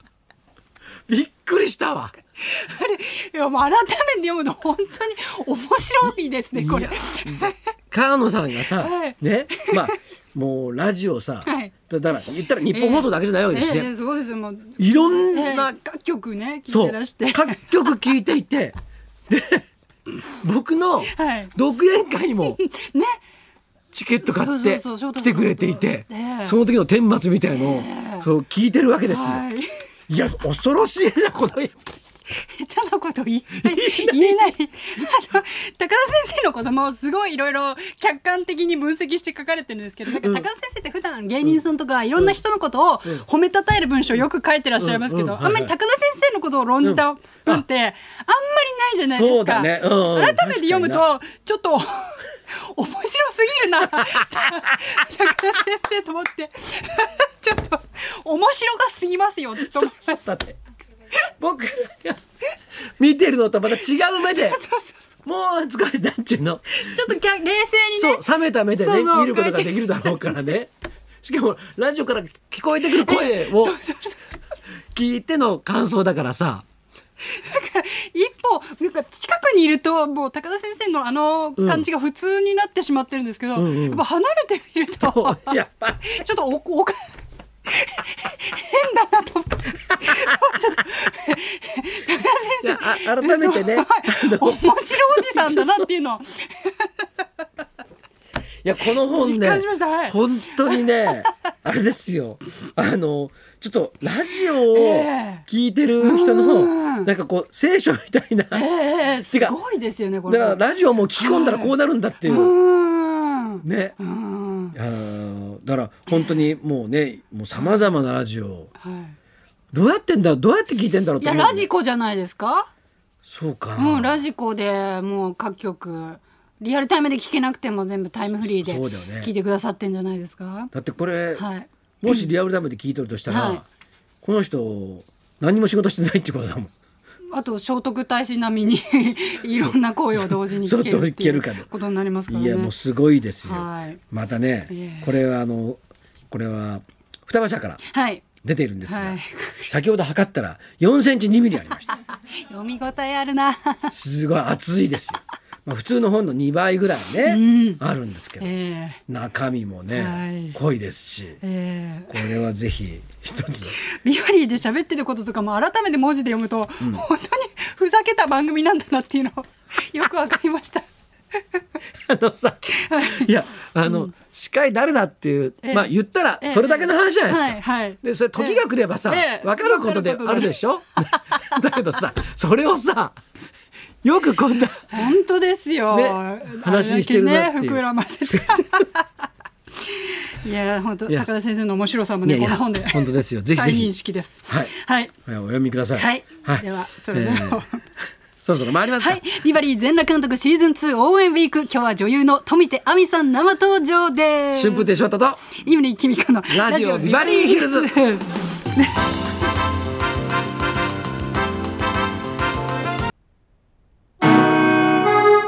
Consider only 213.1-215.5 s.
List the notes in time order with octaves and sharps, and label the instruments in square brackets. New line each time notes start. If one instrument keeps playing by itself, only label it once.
[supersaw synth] B2 D#3 A3 [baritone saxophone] D#4 [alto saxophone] F#4
[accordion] G#4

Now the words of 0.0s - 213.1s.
びっくりしたわ。あれいやもう改めて読むの本当に面白いですねこれ川野さんがさ、はい。ねまあもうラジオさ、はい。だから言ったら日本放送だけじゃないわけですね。ええそうですよもう、いろんええな、各曲ね聞いてらして。各曲聴いていてで僕のはい。独演会もね。チケット買って来てくれていてええ。その時の天末みたいのをそう聞いてるわけですよ。はい。いや恐ろしいなこの下手なこと言えない言えない。あの高田先生のこともすごいいろいろ客観的に分析して書かれてるんですけどなんか高田先生って普段芸人さんとかいろんな人のことを褒めたたえる文章をよく書いてらっしゃいますけどあんまり高田先生のことを論じた文ってあんまりないじゃないですか。ね。うんうん。改めて読むとちょっと面白すぎるな。高田先生と思って。ちょっと面白がすぎますよと思いました。僕らが見てるのとまた違う目でもう少しなんちゅうの？ちょっときゃ冷静にね。そう冷めた目でねそうそう。見ることができるだろうからね。しかもラジオから聞こえてくる声を聞いての感想だからさ。一歩なんか近くにいるともう高田先生のあの感じが普通になってしまってるんですけど、んうん。やっぱ離れてみるとやっぱ。ちょっとおおか変だなと思って。ちょっと高改めてね。はい。面白おじさんだなっていうの。をいやこの本ね実感しました。はい。本当にねあれですよ。あのちょっとラジオをええ。聞いてる人の、うん。なんかこう聖書みたいな、ええすごいですよねこだれからラジオも聞き込んだらこうなるんだっていう。う、ーんね、うーん。いやーだから本当にもうねもうさまざまなラジオ。はい。どうやってんだどうやって聞いてんだろういやラジコじゃないですか？そうか。な、もうラジコでもう各曲リアルタイムで聞けなくても全部タイムフリーで聞いてくださってんじゃないですか？だってこれ、はい。もしリアルタイムで聞いとるとしたら、はい。この人何も仕事してないってことだもんあと聖徳太子並みにいろんな声を同時に聞けるっていうことになりますからね。いやもうすごいですよ、はい。またね、ええ。これはあのこれは双葉社からはい。出ているんですが、はい。先ほど測ったら4センチ2ミリありました。読み応えあるな。すごい熱いですよ まあ、普通の本の2倍ぐらいね、あるんですけど、え中身もね、はい。濃いですしええ。これはぜひ一つ。ビバリーで喋ってることとかも改めて文字で読むと、本当にふざけた番組なんだなっていうのよくわかりました。あのさい。やあの、司会誰だっていう、ええ。まあ言ったらええ。それだけの話じゃないですか。はいはい。でそれ時が来ればさ、ええ。分かることで。あるでしょ？だけどさそれをさよくこんな。本当ですよ。ね。話にしてるなっていう。ね、膨らませて。いや本当高田先生の面白さもねこの本で。本当ですよ。ぜひぜひ。再認識です。はい。はい。はいお読みください。はい。ではそれぞれえーそろそろ参りますか。はい、ビバリー全裸監督シーズン2応援ウィーク。今日は女優の富手亜美さん生登場です。春風亭昇太と。イムリキミコのラジオビバリーヒルズ